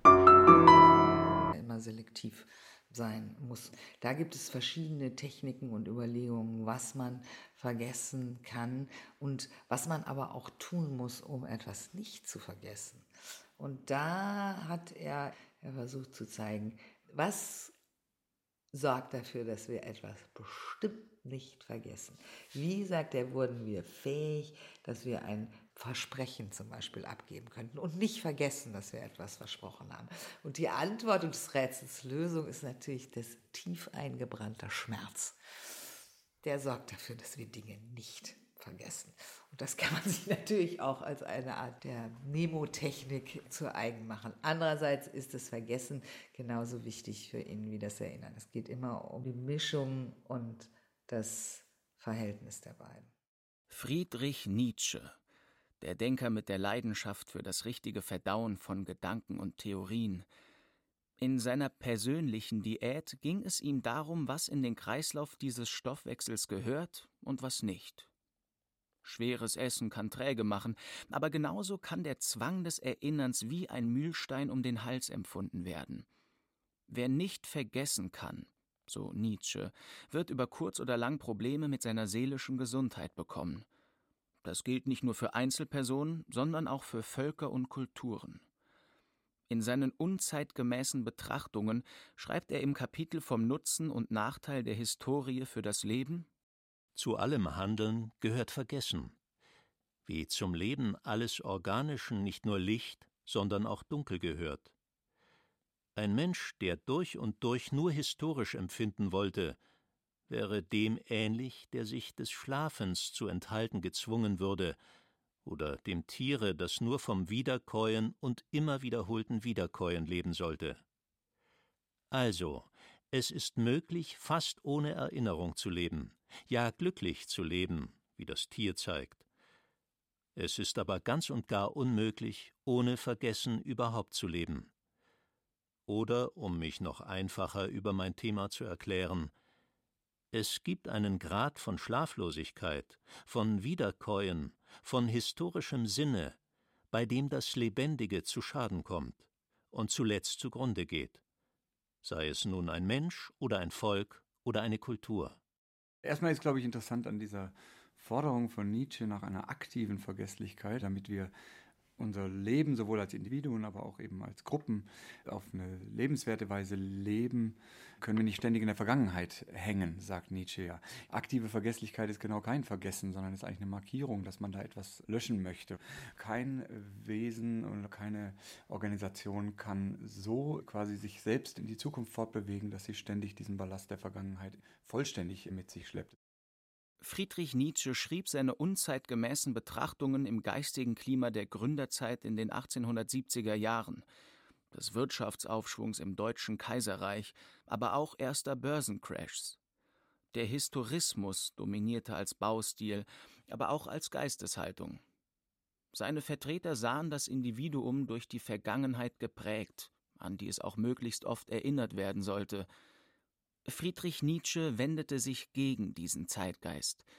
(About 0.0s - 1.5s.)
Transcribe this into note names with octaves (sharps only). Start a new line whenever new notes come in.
F#2 D6
E6
E3 D6
B5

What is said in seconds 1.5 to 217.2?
immer selektiv sein muss. Da gibt es verschiedene Techniken und Überlegungen, was man vergessen kann und was man aber auch tun muss, um etwas nicht zu vergessen. Und da hat er, er versucht zu zeigen, was sorgt dafür, dass wir etwas bestimmt nicht vergessen. Wie, sagt er, wurden wir fähig, dass wir ein Versprechen zum Beispiel abgeben könnten und nicht vergessen, dass wir etwas versprochen haben. Und die Antwort und des Rätsels Lösung ist natürlich das tief eingebrannte Schmerz. Der sorgt dafür, dass wir Dinge nicht vergessen. Und das kann man sich natürlich auch als eine Art der Nemotechnik zu eigen machen. Andererseits ist das Vergessen genauso wichtig für ihn wie das Erinnern. Es geht immer um die Mischung und das Verhältnis der beiden. Friedrich Nietzsche, der Denker mit der Leidenschaft für das richtige Verdauen von Gedanken und Theorien. In seiner persönlichen Diät ging es ihm darum, was in den Kreislauf dieses Stoffwechsels gehört und was nicht. Schweres Essen kann träge machen, aber genauso kann der Zwang des Erinnerns wie ein Mühlstein um den Hals empfunden werden. Wer nicht vergessen kann, so Nietzsche, wird über kurz oder lang Probleme mit seiner seelischen Gesundheit bekommen. Das gilt nicht nur für Einzelpersonen, sondern auch für Völker und Kulturen. In seinen unzeitgemäßen Betrachtungen schreibt er im Kapitel vom Nutzen und Nachteil der Historie für das Leben Zu allem Handeln gehört Vergessen. Wie zum Leben alles Organischen nicht nur Licht, sondern auch Dunkel gehört. Ein Mensch, der durch und durch nur historisch empfinden wollte, wäre dem ähnlich, der sich des Schlafens zu enthalten gezwungen würde, oder dem Tiere, das nur vom Wiederkäuen und immer wiederholten Wiederkäuen leben sollte. Also, es ist möglich, fast ohne Erinnerung zu leben, ja glücklich zu leben, wie das Tier zeigt. Es ist aber ganz und gar unmöglich, ohne Vergessen überhaupt zu leben. Oder, um mich noch einfacher über mein Thema zu erklären, es gibt einen Grad von Schlaflosigkeit, von Wiederkäuen, von historischem Sinne, bei dem das Lebendige zu Schaden kommt und zuletzt zugrunde geht, sei es nun ein Mensch oder ein Volk oder eine Kultur. Erstmal ist, glaube ich, interessant an dieser Forderung von Nietzsche nach einer aktiven Vergesslichkeit, damit wir unser Leben sowohl als Individuen, aber auch eben als Gruppen auf eine lebenswerte Weise leben, können wir nicht ständig in der Vergangenheit hängen, sagt Nietzsche ja. Aktive Vergesslichkeit ist genau kein Vergessen, sondern ist eigentlich eine Markierung, dass man da etwas löschen möchte. Kein Wesen und keine Organisation kann so quasi sich selbst in die Zukunft fortbewegen, dass sie ständig diesen Ballast der Vergangenheit vollständig mit sich schleppt. Friedrich Nietzsche schrieb seine unzeitgemäßen Betrachtungen im geistigen Klima der Gründerzeit in den 1870er Jahren, des Wirtschaftsaufschwungs im Deutschen Kaiserreich, aber auch erster Börsencrashs. Der Historismus dominierte als Baustil, aber auch als Geisteshaltung. Seine Vertreter sahen das Individuum durch die Vergangenheit geprägt, an die es auch möglichst oft erinnert werden sollte, Friedrich Nietzsche wendete sich gegen diesen Zeitgeist,